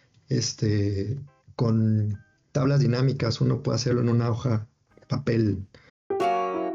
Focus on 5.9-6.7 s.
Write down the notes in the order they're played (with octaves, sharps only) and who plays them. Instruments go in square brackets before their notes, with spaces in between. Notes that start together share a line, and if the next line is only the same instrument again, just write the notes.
[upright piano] G4
[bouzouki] F#3 A#3 C#4 [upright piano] F#4
[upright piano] E4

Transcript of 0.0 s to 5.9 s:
este, con tablas dinámicas, uno puede hacerlo en una hoja, papel